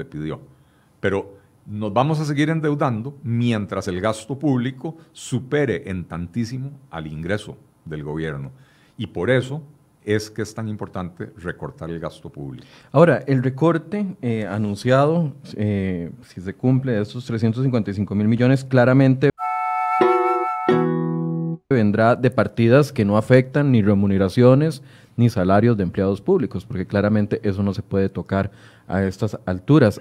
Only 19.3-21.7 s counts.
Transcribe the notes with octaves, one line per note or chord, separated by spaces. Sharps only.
F#5 A5 E6
F4 F#4 B4
E3 B3 F#4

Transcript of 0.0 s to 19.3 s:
le pidió. Pero nos vamos a seguir endeudando mientras el gasto público supere en tantísimo al ingreso del gobierno. Y por eso es que es tan importante recortar el gasto público. Ahora, el recorte eh, anunciado, eh, si se cumple, de estos 355 mil millones, claramente